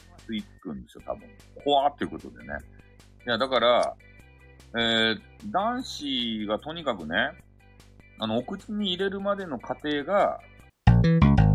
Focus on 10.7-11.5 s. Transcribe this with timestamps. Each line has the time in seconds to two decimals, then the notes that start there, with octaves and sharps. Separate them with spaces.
10.87 A#1
11.04 E3
11.21 C#2
11.37 G#1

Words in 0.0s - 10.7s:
吸い付くんですよ、多分。怖っていうことでね。いや、だから、えー、男子がとにかくね、あの、お口に入れるまでの過程が、